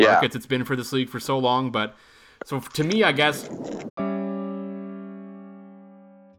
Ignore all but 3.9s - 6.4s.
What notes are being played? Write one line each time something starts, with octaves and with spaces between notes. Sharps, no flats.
G3 C#4 C#5 E5 D6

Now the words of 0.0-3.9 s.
market yeah. it's been for this league for so long. But so to me, I guess,